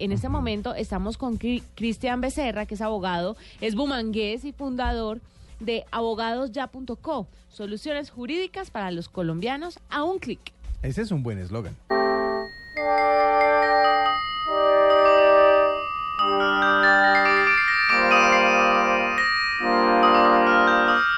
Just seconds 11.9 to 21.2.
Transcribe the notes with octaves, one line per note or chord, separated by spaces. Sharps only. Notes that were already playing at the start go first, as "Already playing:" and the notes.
Already playing: A3 C4 G4 A#6
D4 A4 D5 G5 C7
C7
C7
C7
A#6
D#6
D#6
D#4 G4 D5
D#6
D6
D6
G3 D4 G4 D#6
F6
G6
A6
A#6
C7
D6 D7
C7
D6 D7
C7
A#6
A6
G3 A#3 F4 C5 D6 D7
D#6 D#7
C7
A#6
G3 A#3 D4 F4 C5
D#6
D6
D#6
F6
G6
D#6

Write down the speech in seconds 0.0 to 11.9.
En este momento estamos con Cristian Becerra, que es abogado, es bumangués y fundador de abogadosya.co, soluciones jurídicas para los colombianos a un clic. Ese es un buen eslogan.